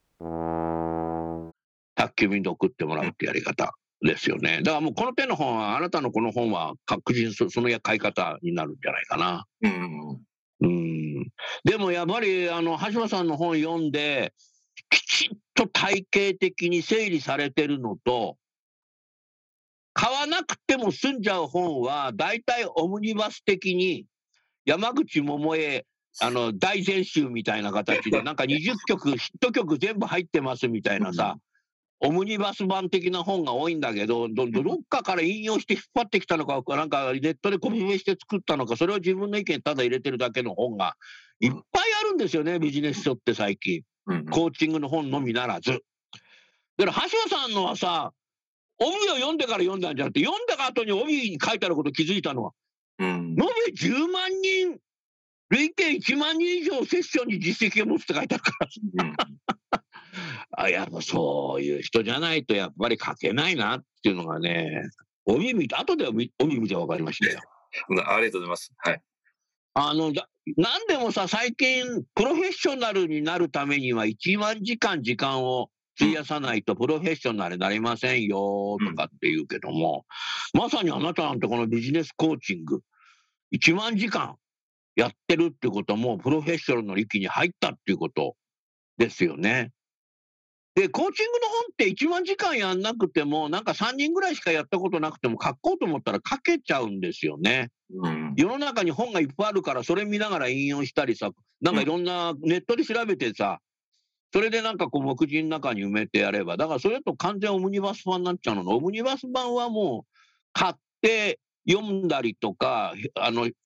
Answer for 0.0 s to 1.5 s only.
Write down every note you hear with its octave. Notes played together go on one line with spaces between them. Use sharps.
E2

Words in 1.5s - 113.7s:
宅急便で送ってもらうってやり方ですよね。だからもうこの手の本は、あなたのこの本は確実にそその買い方になるんじゃないかな。うんうんでもやっぱりあの橋場さんの本読んできちっと体系的に整理されてるのと買わなくても済んじゃう本は大体オムニバス的に山口百恵 あの大全集みたいな形で なんか20曲ヒット曲全部入ってますみたいなさ、オムニバス版的な本が多いんだけど、どどどっかから引用して引っ張ってきたのか、なんかネットでコピペして作ったのか、それを自分の意見ただ入れてるだけの本がいっぱいあるんですよね、ビジネス書って最近。うん。コーチングの本のみならず。だから橋野さんのはさ、帯を読んでから読んだんじゃなくて、読んだ後に帯に書いてあること気づいたのは、うん延べ 10万人、累計1万人以上セッションに実績を持つって書いてあるから。うんあ、やっぱそういう人じゃないとやっぱり書けないなっていうのがね、帯見て、後で帯帯見て分かりましたよ。ありがとうございます。はい。あの、だなんでもさ、最近、プロフェッショナルになるためには1万時間時間を費やさないとプロフェッショナルになりませんよとかって言うけども、まさにあなたなんてこのビジネスコーチング、1万時間 やってるってことも、プロフェッショナルの域に入ったっていうことですよね。で、コーチングの本って1万時間やんなくても、なんか3人ぐらいしかやったことなくても、書こうと思ったら書けちゃうんですよね。うん。世の中に本がいっぱいあるから、それ見ながら引用したりさ、なんかいろんなネットで調べてさ、それでなんかこう、目次の中に埋めてやれば、だからそれだと完全オムニバス版になっちゃうの。オムニバス版はもう、買って読んだりとか、あの、